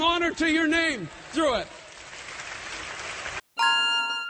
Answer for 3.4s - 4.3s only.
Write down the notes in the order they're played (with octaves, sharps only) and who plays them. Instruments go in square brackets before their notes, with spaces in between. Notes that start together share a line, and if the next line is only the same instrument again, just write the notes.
[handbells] A#5 C6 G#6 [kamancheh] F6